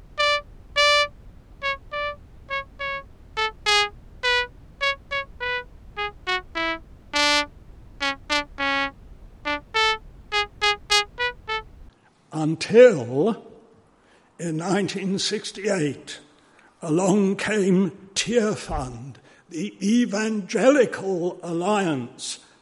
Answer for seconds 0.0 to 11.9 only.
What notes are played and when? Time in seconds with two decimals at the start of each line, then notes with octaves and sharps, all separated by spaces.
0.19 D5
0.77 D5
1.63 C#5
1.93 D5
2.50 C#5
2.80 C#5
3.37 A4
3.66 G#4
4.24 B4
4.82 C#5
5.11 C#5
5.41 B4
5.97 G#4
6.27 F#4
6.55 E4
7.14 D4
8.01 C#4
8.30 D4
8.59 C#4
9.46 D4
9.75 A4
10.32 G#4
10.62 G#4
10.91 G#4
11.19 B4
11.48 A4